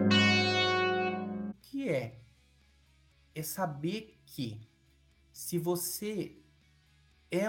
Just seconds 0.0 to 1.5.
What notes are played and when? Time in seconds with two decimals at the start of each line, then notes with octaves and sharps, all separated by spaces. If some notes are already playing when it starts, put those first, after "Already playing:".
Already playing: G#2 F#3 C#4 C5
0.11 F#4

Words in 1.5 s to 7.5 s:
que é? É saber que se você é